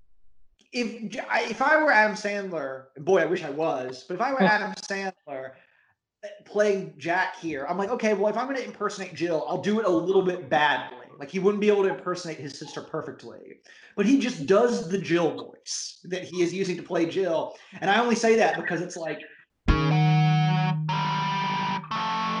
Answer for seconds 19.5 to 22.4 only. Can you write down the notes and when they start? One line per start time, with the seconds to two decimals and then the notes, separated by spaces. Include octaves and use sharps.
19.68 D#3 C#4 G#4
19.91 F#3 F#5
20.89 F#3 G3
21.91 F3 A3